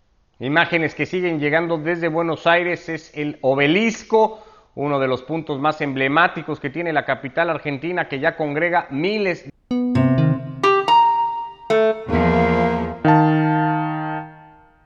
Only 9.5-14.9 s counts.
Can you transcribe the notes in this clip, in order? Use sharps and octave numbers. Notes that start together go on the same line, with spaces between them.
B3
C3
D#3
G4
A#5
A3
E2 F3 A#3
D#3 F5 A5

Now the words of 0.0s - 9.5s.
Imágenes que siguen llegando desde Buenos Aires es el obelisco, uno de los puntos más emblemáticos que tiene la capital argentina, que ya congrega miles